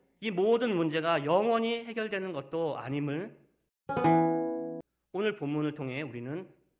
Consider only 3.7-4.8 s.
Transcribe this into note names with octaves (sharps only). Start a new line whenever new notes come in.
C#4
B3
E3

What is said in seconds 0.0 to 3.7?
이 모든 문제가 영원히 해결되는 것도 아님을